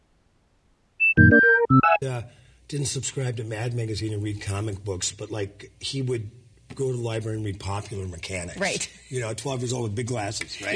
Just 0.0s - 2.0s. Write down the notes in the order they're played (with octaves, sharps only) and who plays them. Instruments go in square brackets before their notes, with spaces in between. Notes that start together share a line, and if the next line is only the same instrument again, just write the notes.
[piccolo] E7
[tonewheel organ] F#2 A#2 D#3 [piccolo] G6
[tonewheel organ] A#3 D4 [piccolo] G6
[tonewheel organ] A#4
[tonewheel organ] C3 [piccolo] E6
[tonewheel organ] E5 F#5 E6 [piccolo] G#5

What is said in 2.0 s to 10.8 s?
Uh, didn't subscribe to Mad Magazine and read comic books, but like he would go to the library and read Popular Mechanics. Right. You know, 12 years old with big glasses, right?